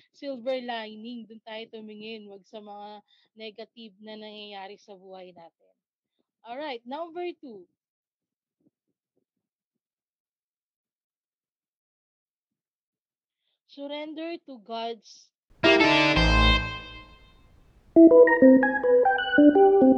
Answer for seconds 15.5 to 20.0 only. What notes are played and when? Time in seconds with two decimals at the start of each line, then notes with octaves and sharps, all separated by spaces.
15.64 A#3 E4 G4
15.80 D4 D#4 A4
16.16 A1 C5
17.96 E4
18.11 B4
18.27 A#5
18.42 C4
18.63 G#5
18.84 B4
19.05 G5
19.18 F#6
19.38 D4
19.55 G4
19.82 C4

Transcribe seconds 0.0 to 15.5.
silver lining, dun tayo tumingin, wag sa mga negative na nangyayari sa buhay natin. Alright, number two. Surrender to God's